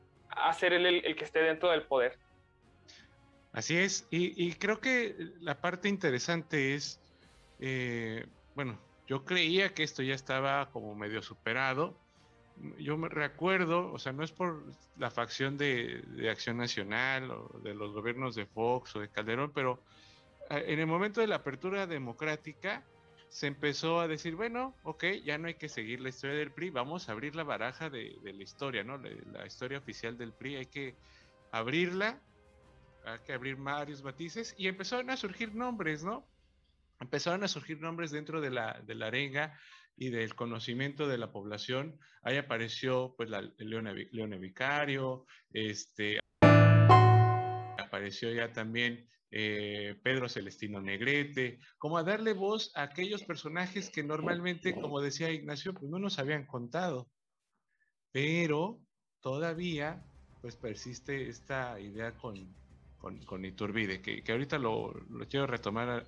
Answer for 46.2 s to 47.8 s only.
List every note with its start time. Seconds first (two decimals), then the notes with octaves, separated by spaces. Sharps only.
46.42 A2 E3 D4
46.89 F#4 C6